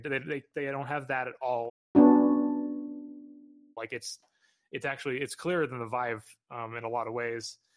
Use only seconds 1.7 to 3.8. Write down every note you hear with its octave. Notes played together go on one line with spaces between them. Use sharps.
B3 C#4 D4 F#4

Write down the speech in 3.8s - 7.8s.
Like it's it's actually it's clearer than the Vive um, in a lot of ways,